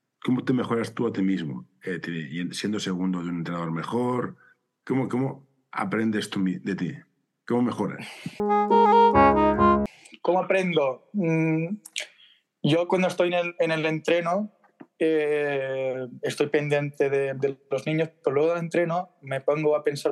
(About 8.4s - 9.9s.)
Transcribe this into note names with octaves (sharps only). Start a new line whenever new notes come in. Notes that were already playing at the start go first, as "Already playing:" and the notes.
Already playing: G#3
G#4
G#3 A#4
G#4
A#4
C#2 C#4
D#4
C#2 F4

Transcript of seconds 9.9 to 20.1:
¿Cómo aprendo? Mm, yo cuando estoy en el, en el entreno eh, estoy pendiente de, de, los niños, pero luego del entreno me pongo a pensar